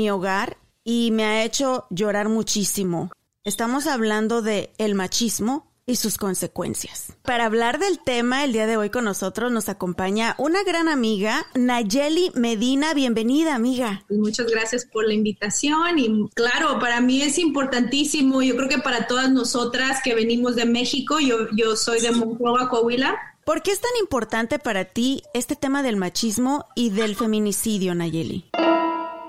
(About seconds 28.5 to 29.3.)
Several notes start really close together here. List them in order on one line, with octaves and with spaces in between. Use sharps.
F5 E4 A#4